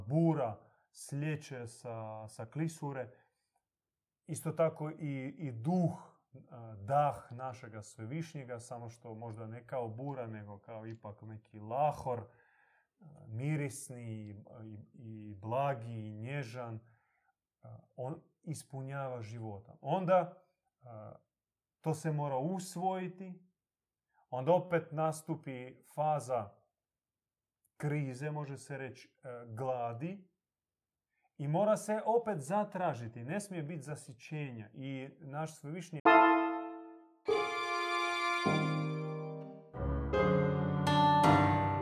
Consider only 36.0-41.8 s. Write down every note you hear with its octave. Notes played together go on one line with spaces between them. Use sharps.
E4 A4 F5 A5 C6 D#6
F4 G#4 A4 D6 D7
D#3 G3 C4
C#2 A2
F#2 D3 G#4 C5
D4
C2 G2 D#3 A#5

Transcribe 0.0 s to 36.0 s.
bura slječe sa, sa klisure, Isto tako i, i duh, dah našega svevišnjega, samo što možda ne kao bura, nego kao ipak neki lahor, mirisni i, i blagi i nježan, on ispunjava života. Onda to se mora usvojiti, onda opet nastupi faza krize, može se reći gladi, i mora se opet zatražiti, ne smije biti zasićenja. I naš svevišnji